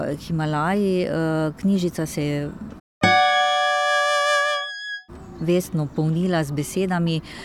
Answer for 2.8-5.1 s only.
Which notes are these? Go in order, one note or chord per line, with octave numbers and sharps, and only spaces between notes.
D5 F#5 G#6